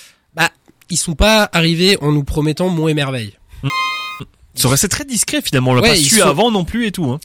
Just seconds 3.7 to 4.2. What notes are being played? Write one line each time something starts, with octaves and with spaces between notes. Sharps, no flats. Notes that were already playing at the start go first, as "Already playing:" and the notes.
Already playing: C6 D#6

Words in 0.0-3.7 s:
bah ils sont pas arrivés en nous promettant mon et merveille.